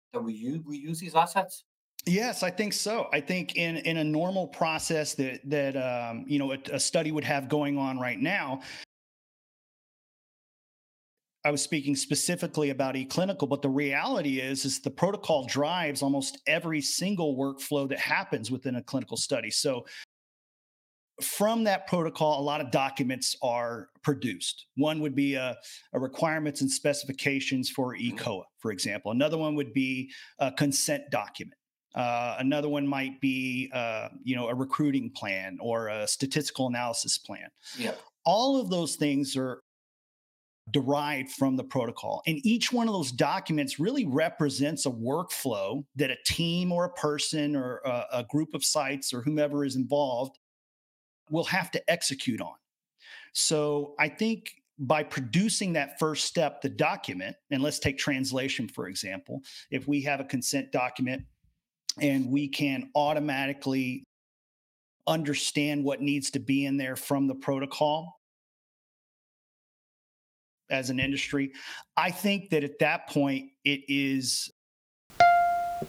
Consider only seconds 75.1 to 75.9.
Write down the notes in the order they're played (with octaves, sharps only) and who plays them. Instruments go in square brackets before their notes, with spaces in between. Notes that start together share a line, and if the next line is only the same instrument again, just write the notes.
[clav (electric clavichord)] F5